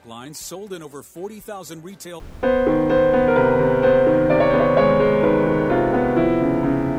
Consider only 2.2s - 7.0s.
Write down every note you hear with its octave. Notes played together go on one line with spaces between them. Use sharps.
B3 C5
D#3
B3 C5
B3
A#4
C3 B4
C3
B3 C5
D#3
C3 D5
C#5
B3 C5
C#5
G#3 C#5
G#3
D#3 B4
D#3
C3 F4
B3
F3 E4
C#3
C#3